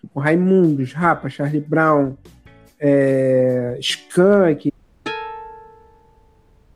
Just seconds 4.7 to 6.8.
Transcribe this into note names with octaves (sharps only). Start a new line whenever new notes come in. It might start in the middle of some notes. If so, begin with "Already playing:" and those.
A4 A#4 G#5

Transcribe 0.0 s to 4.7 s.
Com Raimundos, Rapa, Charlie Brown, é... Skank.